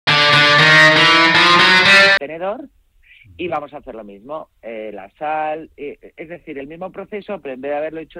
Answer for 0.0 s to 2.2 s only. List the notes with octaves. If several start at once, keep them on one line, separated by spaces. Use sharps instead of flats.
D3
D3
D#3
E3
F3
F#3
G3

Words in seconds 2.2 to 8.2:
tenedor y vamos a hacer lo mismo, eh, la sal, eh, es decir, el mismo proceso, pero en vez de haberlo hecho